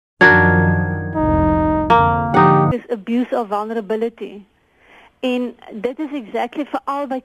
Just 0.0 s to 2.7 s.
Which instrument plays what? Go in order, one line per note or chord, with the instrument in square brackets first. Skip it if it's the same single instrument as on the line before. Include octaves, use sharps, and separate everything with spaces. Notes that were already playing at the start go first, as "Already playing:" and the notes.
[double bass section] F#2 D#3 F3 [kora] D4 F#4 A#4 [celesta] G#6
[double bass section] F1 C2 G#2 [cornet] D#4
[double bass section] F2 D3 [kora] A#3
[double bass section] G#2 D3 F3 [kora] D#4 F#5 [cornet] G4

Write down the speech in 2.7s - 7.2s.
is abuse of vulnerability. En dit is exactly vir albei